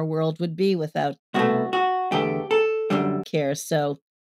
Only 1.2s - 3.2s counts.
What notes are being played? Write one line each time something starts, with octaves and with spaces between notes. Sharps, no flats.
C2 B2 A3 F#4
F#4
E2 D3 A3 G4
A4
F#2 D3 G3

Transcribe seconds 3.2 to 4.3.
care. So